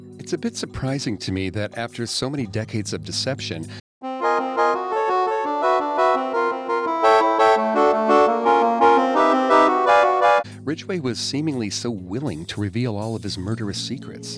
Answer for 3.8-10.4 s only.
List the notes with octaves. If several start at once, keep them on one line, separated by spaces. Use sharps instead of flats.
C4
F4 A#4 D#5 G#5
C4
F4 A#4 D#5 G#5
F#4
A4 C#5
F#4
A4 C#5
D4
F#4 B4 E5
D4
F#4 B4 E5
C4
F4 A#4
C4
F4 A#4
E4
A4 C#5 E5 G5
E4
A4 C#5 E5 G5
A3
D4 F#4 A4
A3
D4 F#4 A4
A#3
C#4 F4 A#4
A#3
C#4 F4 A#4
C4
D#4 G4 B4 E5
C4
D#4 G4 B4 E5
F#4
B4 D5 F5 G#5
F#4
B4 D5 F5 G#5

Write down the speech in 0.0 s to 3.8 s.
It's a bit surprising to me that after so many decades of deception,